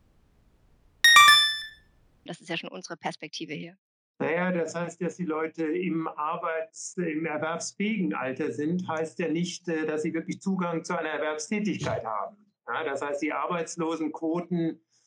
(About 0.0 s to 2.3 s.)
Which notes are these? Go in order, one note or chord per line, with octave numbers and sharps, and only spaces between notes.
A#6
D6
A6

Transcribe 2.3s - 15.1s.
Das ist ja schon unsere Perspektive hier. Naja, das heißt, dass die Leute im Arbeits-, im erwerbsfähigen Alter sind, heißt ja nicht, äh, dass sie wirklich Zugang zu einer Erwerbstätigkeit haben. Ja, das heißt, die Arbeitslosenquoten,